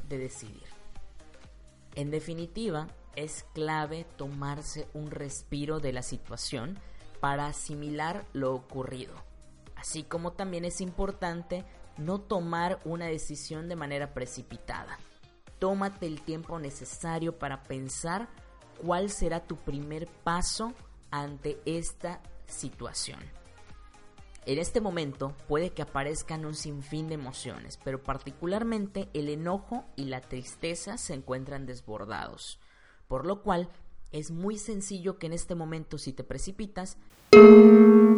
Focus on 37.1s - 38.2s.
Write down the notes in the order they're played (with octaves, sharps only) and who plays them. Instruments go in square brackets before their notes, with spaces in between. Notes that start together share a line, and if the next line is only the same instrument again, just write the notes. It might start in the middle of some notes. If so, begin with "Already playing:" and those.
[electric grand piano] A3 A#3 [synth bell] G#4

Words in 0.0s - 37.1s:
de decidir. En definitiva, es clave tomarse un respiro de la situación para asimilar lo ocurrido. Así como también es importante no tomar una decisión de manera precipitada. Tómate el tiempo necesario para pensar cuál será tu primer paso ante esta situación. En este momento puede que aparezcan un sinfín de emociones, pero particularmente el enojo y la tristeza se encuentran desbordados, por lo cual es muy sencillo que en este momento si te precipitas